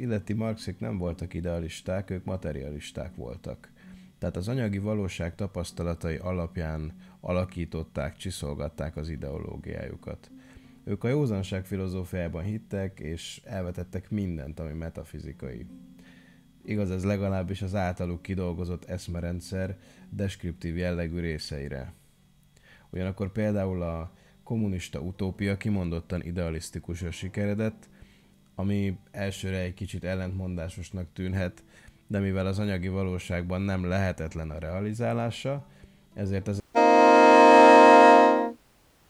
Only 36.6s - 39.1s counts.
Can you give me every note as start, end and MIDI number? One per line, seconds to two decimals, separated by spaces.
36.76 38.48 58
36.76 38.48 60
36.76 38.48 63
36.76 38.48 65